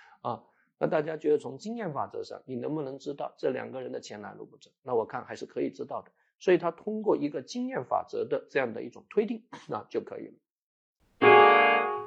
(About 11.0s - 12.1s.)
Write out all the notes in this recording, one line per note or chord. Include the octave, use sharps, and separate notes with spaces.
D3 G#3 A#3 F#4 G#4